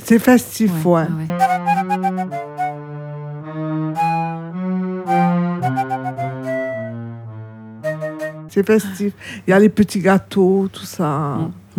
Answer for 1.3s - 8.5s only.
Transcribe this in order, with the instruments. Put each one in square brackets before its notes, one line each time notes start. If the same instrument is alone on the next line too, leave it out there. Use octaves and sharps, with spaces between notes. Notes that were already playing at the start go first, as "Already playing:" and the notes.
Already playing: [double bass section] F3
[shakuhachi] G5
F#5
G#5
[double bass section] F#3 [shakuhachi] G5
[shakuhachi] G#5
G5
F#5
[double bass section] D3 [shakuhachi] F5
[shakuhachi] F#5
[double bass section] D#3
[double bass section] E3 [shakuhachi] G#5
[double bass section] F#3
[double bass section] F3 [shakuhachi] G5
[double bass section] C3 [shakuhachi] F#5
[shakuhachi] G5
G5
F#5
[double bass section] C3 [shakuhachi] F5
[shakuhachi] E5
[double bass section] A#2
A2
[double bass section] D#3 [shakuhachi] D#5
[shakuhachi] D#5
D#5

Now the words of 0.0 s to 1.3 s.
C'est festif, Ouais, ouais. ouais, ouais.